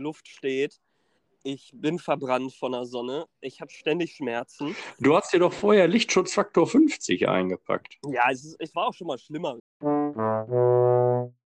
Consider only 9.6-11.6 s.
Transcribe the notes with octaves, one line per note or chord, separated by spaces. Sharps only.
D3
A2
B2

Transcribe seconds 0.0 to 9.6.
Luft steht. Ich bin verbrannt von der Sonne. Ich habe ständig Schmerzen. Du hast dir doch vorher Lichtschutzfaktor 50 eingepackt. Ja, es, ist, es war auch schon mal schlimmer